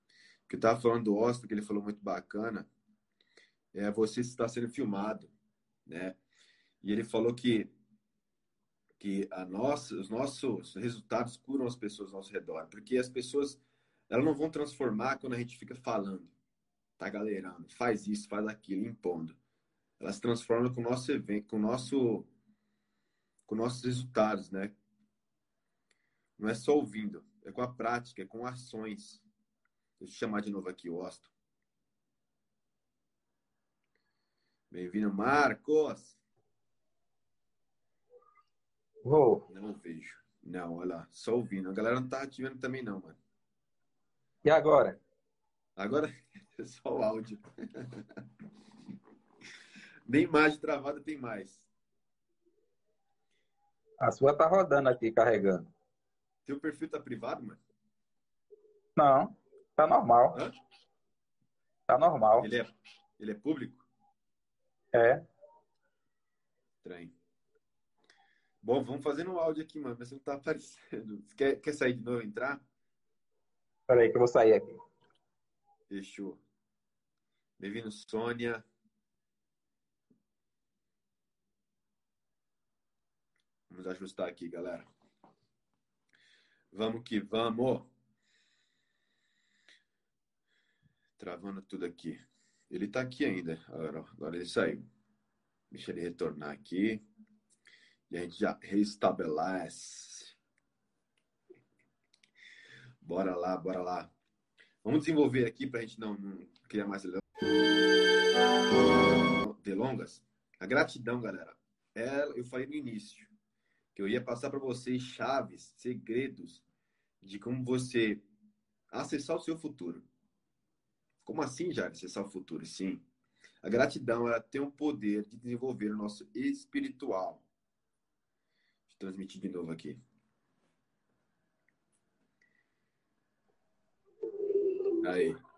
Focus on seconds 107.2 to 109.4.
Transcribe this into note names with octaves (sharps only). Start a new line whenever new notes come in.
F#3 D#4 A4 G6
G3 B3
E2 C3 G3 B3 D#4 C#6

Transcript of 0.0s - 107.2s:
Que eu tava falando do Austin, que ele falou muito bacana, é você está sendo filmado, né? E ele falou que que a nossa, os nossos resultados curam as pessoas ao nosso redor, porque as pessoas elas não vão transformar quando a gente fica falando, tá galerando, faz isso, faz aquilo, impondo. Elas se transformam com o nosso evento, com o nosso com nossos resultados, né? Não é só ouvindo, é com a prática, é com ações. Deixa eu chamar de novo aqui o Austin. Bem-vindo, Marcos. Oh. Não vejo. Não, olha lá, só ouvindo. A galera não tá ativando também não, mano. E agora? Agora é só o áudio. Nem imagem travada tem mais. A sua tá rodando aqui, carregando. Teu perfil tá privado, mano? Não, tá normal. Hã? Tá normal. Ele é, ele é público? É. Estranho. Bom, vamos fazer no áudio aqui, mano. Mas não tá aparecendo. Você quer, quer sair de novo entrar? Peraí que eu vou sair aqui. Fechou. Bem-vindo, Sônia. Vamos ajustar aqui, galera. Vamos que vamos. Travando tudo aqui. Ele está aqui ainda. Agora, agora ele saiu. Deixa ele retornar aqui. E a gente já restabelece. Bora lá, bora lá. Vamos desenvolver aqui para a gente não, não, criar mais